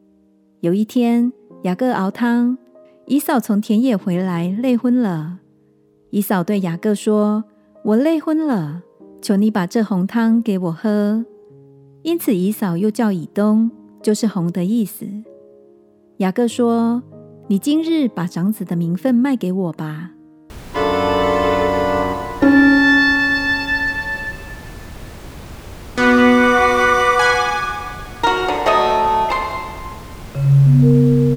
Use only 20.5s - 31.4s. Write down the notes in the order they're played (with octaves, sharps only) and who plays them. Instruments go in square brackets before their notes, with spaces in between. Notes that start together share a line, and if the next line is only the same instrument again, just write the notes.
[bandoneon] F#2 B5 [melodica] D4 F4 [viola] A4
[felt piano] C#4 [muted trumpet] A5
[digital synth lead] B3 [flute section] F#4 D6 [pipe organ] B4 F#5
[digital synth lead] G#5
[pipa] F#4 A#4
D3
F#3 A3 A4 D#5
A5 C6
[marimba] C#3
B3
A#4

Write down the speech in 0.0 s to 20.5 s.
有一天，雅各熬汤，以扫从田野回来，累昏了。以扫对雅各说：“我累昏了，求你把这红汤给我喝。”因此，以扫又叫以东，就是红的意思。雅各说：“你今日把长子的名分卖给我吧。”